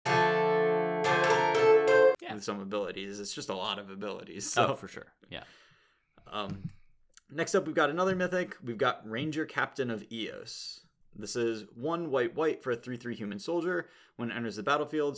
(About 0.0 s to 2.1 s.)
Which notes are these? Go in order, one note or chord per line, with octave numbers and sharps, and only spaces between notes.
D3 F3 A3 A4
D3 F3 A3 C5
A4
A#4
A4
C5